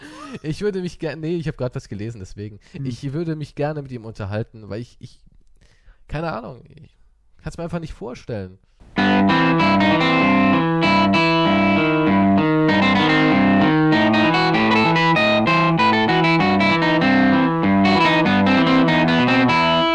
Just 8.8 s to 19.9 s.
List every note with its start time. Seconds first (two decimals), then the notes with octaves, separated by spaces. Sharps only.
8.98 G2 B3
9.29 E3 C4
9.60 G2 E4
9.80 D#4
9.91 E3
10.00 C4
10.21 G2
10.53 E3
10.83 G2 E4
11.14 E3 E4
11.45 G2
11.76 D#3
12.06 G2
12.38 D#3
12.68 G2 D#4
12.82 C4
12.95 D#3 B3
13.09 C4
13.31 G2
13.61 D#3
13.92 A2 D#4
14.14 D#4
14.24 E3
14.34 F#4
14.54 A2 G4
14.71 B4
14.75 A4
14.85 E3
14.96 B4
15.16 A2 D#5
15.47 E3 C5
15.78 A2 B4
15.93 A4
16.09 E3 F#4
16.24 E4
16.39 G2 F#4
16.60 E4
16.70 E3
16.82 D#4
17.01 G2 C4
17.32 E3
17.63 G2
17.85 F#4
17.95 E3
18.00 E4
18.05 D#4
18.25 G2 B3
18.46 C4
18.57 E3
18.67 C4
18.88 E2 D#4
19.08 B3
19.19 B2
19.28 C4
19.49 E2 E4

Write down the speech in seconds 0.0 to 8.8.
Ich würde mich gerne. Nee, ich habe gerade was gelesen, deswegen. Hm. Ich würde mich gerne mit ihm unterhalten, weil ich. ich keine Ahnung. Ich kann es mir einfach nicht vorstellen.